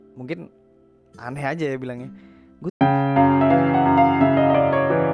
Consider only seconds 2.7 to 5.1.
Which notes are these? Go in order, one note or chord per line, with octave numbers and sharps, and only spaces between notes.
C#3 G5
F#2 F5
E5
E3 F5
F#5
F#2
F5
C#3 E5
D#5
D#5
F#2 D5
C#5
E3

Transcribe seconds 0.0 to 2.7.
mungkin aneh aja ya bilangnya. Gue